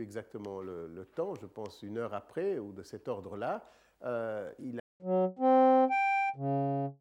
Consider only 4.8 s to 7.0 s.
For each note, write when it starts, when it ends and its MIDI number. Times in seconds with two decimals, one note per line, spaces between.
5.03 5.25 54
5.39 5.84 60
5.90 6.29 79
6.36 6.86 49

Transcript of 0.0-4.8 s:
exactement le, temps, je pense une heure après ou de cet ordre-là, il